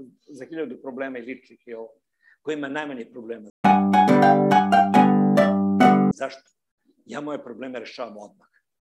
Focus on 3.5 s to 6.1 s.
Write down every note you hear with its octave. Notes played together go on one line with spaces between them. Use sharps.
G2 F#5 G#5
F#5 G#5
D3 G3 B3
F5 G5
G2 F#5 G#5
F5 G5
D3 G3 B3 F#5 G#5
G2 D5 E5
D3 G3 B3 E5 F#5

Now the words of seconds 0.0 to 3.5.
za hiljadu problema i ličnih i ovo, koji ima najmanje problema.